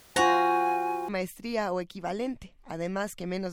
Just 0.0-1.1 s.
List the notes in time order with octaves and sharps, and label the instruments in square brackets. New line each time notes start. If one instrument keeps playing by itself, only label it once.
[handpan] F4 C5 [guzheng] F#4 A#5 [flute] G#5